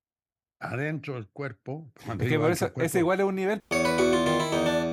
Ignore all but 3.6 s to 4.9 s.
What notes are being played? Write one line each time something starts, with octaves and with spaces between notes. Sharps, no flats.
E2 C#5
B4
E2 F#4
F4
D#3 F4
E4
E2 D#4
D4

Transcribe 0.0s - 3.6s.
adentro del cuerpo, cuando Es que por eso, del ese cuerpo, igual es un nivel,